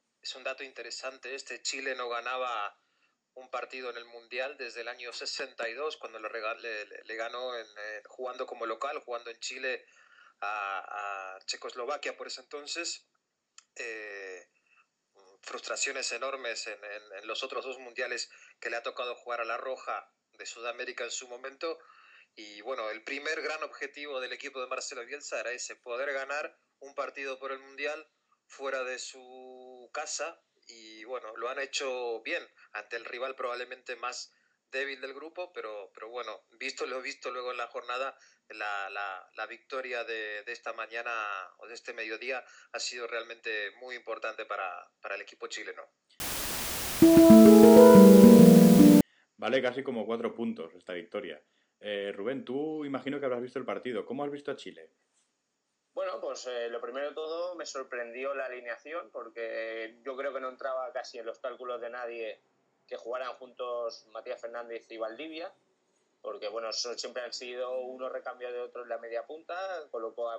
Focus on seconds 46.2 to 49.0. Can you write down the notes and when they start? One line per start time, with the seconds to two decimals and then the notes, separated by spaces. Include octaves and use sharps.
47.02 E4
47.17 E4
47.30 A3
47.46 G#4
47.63 A#4
47.76 B4
47.95 G3
48.24 A#3
48.39 F3
48.79 D4